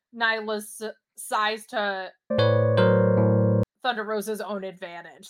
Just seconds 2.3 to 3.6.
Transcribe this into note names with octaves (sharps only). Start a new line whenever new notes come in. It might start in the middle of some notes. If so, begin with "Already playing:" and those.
Already playing: A3 C5 D5
A2 B4 C#5
F#3 A#4 C5
A2